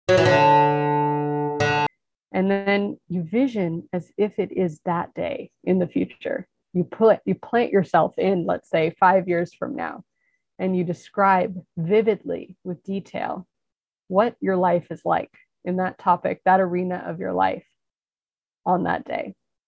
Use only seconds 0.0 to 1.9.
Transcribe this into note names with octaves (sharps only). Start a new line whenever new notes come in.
F#3
E3
D3
D3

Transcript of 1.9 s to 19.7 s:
And then you vision as if it is that day in the future. You put you plant yourself in, let's say, five years from now, and you describe vividly with detail what your life is like in that topic, that arena of your life on that day.